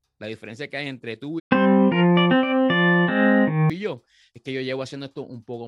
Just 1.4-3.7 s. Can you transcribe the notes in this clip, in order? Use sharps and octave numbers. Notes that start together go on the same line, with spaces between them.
G3 C4 C5
F3 A#4
D5
C4
D5
F3 D5
G#3 C4
D#3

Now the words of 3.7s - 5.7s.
y yo es que yo llevo haciendo esto un poco